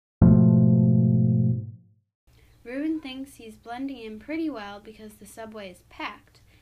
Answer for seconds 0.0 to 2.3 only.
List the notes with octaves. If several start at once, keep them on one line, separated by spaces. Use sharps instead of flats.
G#2 B2 F3 A3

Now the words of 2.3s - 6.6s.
Reuben thinks he's blending in pretty well because the subway is packed,